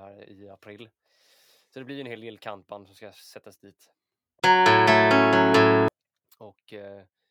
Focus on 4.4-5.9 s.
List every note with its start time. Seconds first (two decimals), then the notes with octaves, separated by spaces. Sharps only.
4.44 F#3
4.66 A2
4.87 A3
5.11 C#4
5.33 F#3
5.54 A2